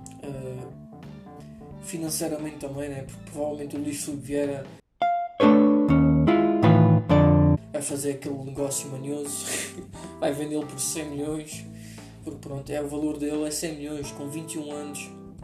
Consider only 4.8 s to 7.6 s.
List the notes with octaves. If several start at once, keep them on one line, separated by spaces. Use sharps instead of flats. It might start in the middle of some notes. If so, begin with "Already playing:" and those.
F5
A3 D4 A4 B4 C#5
D#2 C#4
G#3 E4 F4
A2 D#3 E3 F4 B4
F2 D3 D5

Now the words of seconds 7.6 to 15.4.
vai fazer aquele negócio manhoso, vai vendê-lo por 100 milhões, porque pronto, é o valor dele é 100 milhões, com 21 anos,